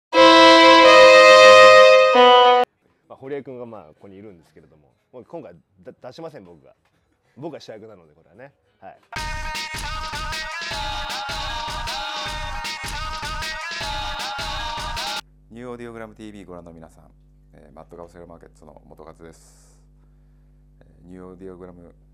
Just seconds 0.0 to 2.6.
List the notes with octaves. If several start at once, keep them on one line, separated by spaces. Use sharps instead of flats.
E4 C5
C5 D#5
B3